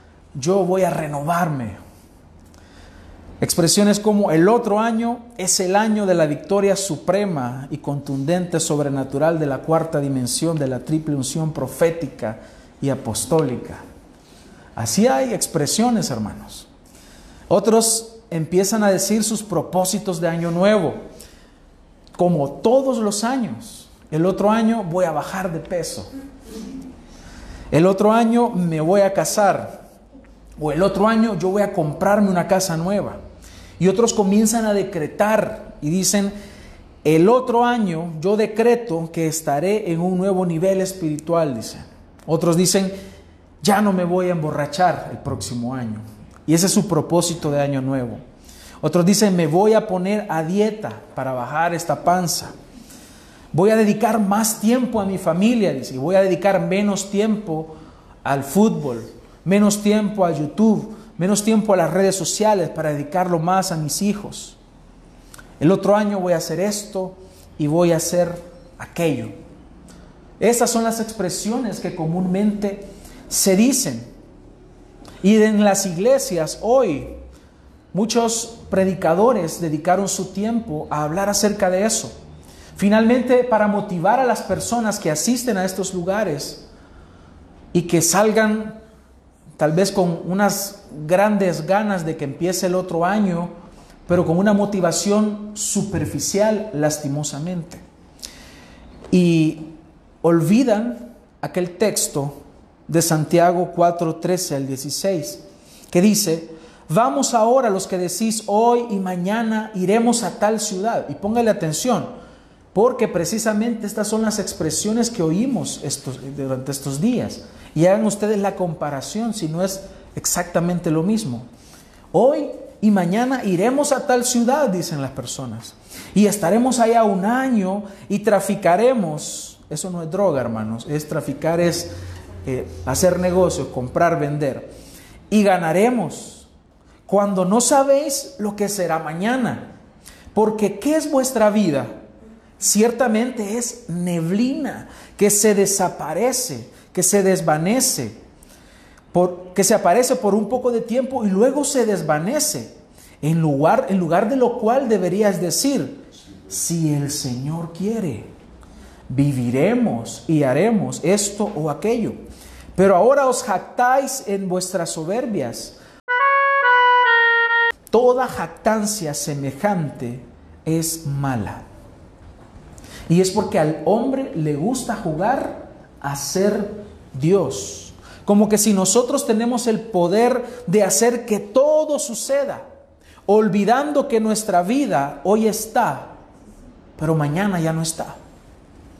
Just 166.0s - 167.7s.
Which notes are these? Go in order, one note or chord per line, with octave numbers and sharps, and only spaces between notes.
B4
C#5
B4
A#4
A#4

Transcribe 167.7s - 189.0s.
Toda jactancia semejante es mala. Y es porque al hombre le gusta jugar a ser Dios. Como que si nosotros tenemos el poder de hacer que todo suceda, olvidando que nuestra vida hoy está, pero mañana ya no está.